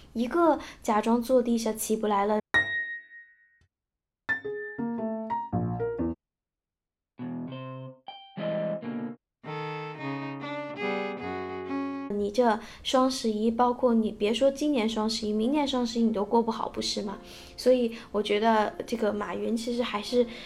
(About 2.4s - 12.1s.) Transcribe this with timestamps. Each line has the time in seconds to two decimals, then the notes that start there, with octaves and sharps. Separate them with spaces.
2.54 A#6
4.29 A6
4.44 G#4
4.78 A#3
4.98 A3
5.30 A#5
5.53 A#1
5.80 A#4
5.99 E2
7.19 E2 B2
7.48 C3 C5
8.08 G5
8.37 E3 G3 G#3 C4 E4 D#5
8.82 B2 D3 A#3
9.44 D#3 A4
9.98 C#3 D#4
10.40 D4
10.77 G3 B3 G#4
11.19 F#2 F#4 G#4
11.66 C#4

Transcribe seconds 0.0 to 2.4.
一个假装坐地下起不来了。